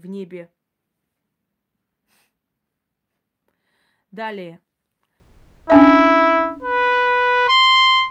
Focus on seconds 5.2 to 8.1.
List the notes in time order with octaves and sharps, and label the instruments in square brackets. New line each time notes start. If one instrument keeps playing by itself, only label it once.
[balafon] C#4 D4 E5 [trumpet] E4
[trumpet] B4
C6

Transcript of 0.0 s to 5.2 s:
в небе. Далее.